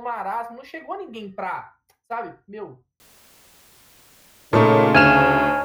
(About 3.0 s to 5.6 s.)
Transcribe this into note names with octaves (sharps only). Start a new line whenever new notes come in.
A#2 C#3 A3 D#4 A4 C#5
D2 G#5 F6 E7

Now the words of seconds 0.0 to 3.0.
marasmo, não chegou ninguém pra, sabe? Meu,